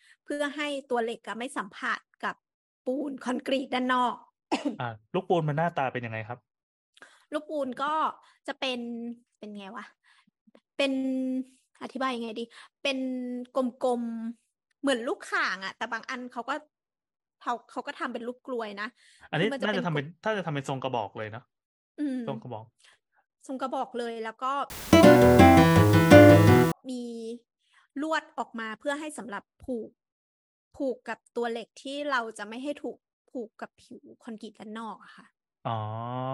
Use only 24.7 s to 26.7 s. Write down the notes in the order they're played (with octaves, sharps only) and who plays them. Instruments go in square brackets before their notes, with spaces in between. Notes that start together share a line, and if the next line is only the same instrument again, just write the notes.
[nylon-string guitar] E4
B2 D4 F4
E2
F2 C4 E4
E3
G#2
E3
G#2 D4 F4
E3
B2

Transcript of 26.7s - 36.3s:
มีลวดออกมาเพื่อให้สำหรับผูกผูกกับตัวเหล็กที่เราจะไม่ให้ถูกผูกกับผิวคอนกรีตด้านนอกอะค่ะอ๋อ